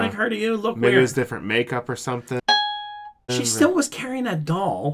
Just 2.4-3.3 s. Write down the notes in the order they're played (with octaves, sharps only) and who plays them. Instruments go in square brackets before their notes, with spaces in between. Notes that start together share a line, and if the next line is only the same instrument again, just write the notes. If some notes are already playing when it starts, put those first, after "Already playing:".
[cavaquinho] G#5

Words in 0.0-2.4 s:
like her to you? Look Maybe it was different makeup or something.